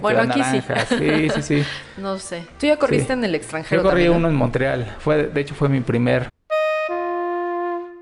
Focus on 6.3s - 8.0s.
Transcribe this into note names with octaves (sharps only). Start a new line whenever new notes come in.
D#5
F4